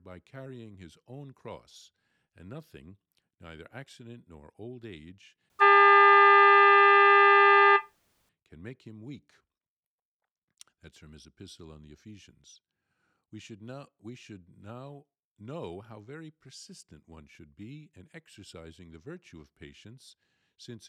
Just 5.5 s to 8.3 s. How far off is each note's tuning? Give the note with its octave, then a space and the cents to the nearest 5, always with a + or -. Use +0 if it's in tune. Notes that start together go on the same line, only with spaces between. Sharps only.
G4 +45 A5 +0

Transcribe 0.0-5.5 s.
by carrying his own cross, and nothing, neither accident nor old age,